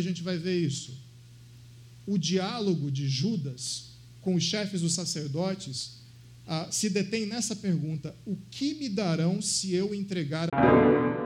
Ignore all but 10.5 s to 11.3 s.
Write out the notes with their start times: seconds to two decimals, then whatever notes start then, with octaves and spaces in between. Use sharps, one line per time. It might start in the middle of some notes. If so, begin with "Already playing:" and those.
10.53 C#3
10.58 E2
10.63 B2
10.68 D3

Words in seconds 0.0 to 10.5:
a gente vai ver isso? O diálogo de Judas com os chefes dos sacerdotes ah, se detém nessa pergunta: o que me darão se eu entregar